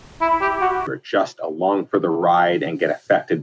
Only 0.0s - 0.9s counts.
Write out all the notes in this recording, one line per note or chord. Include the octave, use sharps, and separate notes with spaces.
E4
G4
F#4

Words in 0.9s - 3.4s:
are just along for the ride and get affected